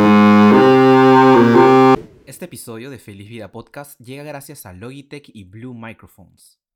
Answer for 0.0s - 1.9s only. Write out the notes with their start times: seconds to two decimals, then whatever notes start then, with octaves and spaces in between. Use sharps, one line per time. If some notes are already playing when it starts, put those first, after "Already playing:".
Already playing: G#2
0.52 C3
1.35 A#2
1.55 C3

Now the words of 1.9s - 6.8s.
Este episodio de Feliz Vida Podcast llega gracias a Logitech y Blue Microphones.